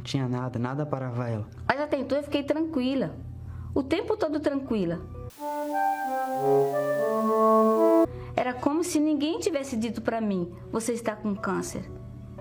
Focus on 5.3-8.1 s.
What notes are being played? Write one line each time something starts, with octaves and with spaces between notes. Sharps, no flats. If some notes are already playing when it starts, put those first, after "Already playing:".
D4
G5
C4
C#3
D5
A3
A3
E4